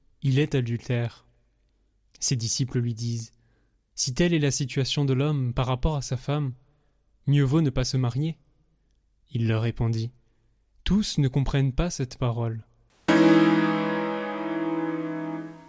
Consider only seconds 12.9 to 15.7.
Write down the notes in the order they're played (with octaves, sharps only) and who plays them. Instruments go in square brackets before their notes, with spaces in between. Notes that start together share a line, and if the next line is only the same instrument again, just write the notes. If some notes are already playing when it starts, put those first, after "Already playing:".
[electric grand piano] E3 G#3 C#4 D#4 E4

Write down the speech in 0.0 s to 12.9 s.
il est adultère. Ses disciples lui disent Si telle est la situation de l'homme par rapport à sa femme, mieux vaut ne pas se marier. Il leur répondit Tous ne comprennent pas cette parole,